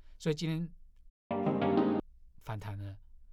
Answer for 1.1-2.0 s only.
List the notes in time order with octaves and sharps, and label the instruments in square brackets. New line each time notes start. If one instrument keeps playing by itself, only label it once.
[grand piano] G2 [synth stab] G3 A#3
[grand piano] D#3 [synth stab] G#3 C4
[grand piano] G2 [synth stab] A#3 C#4
[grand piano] G#3 [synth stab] C4 D#4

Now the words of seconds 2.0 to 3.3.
反弹了，